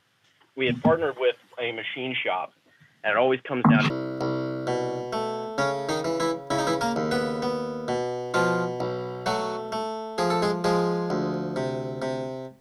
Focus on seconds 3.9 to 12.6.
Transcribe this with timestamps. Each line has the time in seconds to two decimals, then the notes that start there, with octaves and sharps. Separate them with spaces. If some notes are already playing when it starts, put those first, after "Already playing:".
Already playing: C2
4.21 C2
4.67 B2
5.13 A3
5.58 C#3 C#4
5.89 D#3 D#4
6.05 E3
6.20 E3 E4
6.50 C#3 E4
6.59 D#4
6.67 E3 E4
6.81 A#3 A#4
6.96 D#2
7.11 B3 B4
7.42 B3
7.88 B2
8.34 B2 F3 F4
8.80 B1
9.26 F#3 A3 F#4
9.72 A3
10.18 F3 G#4
10.30 A4
10.42 G#3 G#4
10.64 F3 G#3 G#4
11.10 D2
11.56 C3
12.02 C3